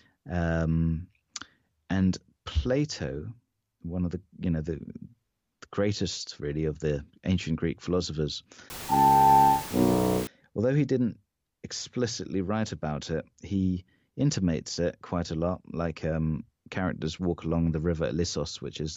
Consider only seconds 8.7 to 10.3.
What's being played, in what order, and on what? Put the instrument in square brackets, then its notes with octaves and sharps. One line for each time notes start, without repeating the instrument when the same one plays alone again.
[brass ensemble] C#2 G5 A5
B1 F#2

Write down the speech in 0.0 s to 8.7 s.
Um, and Plato, one of the you know the, the greatest really of the ancient Greek philosophers,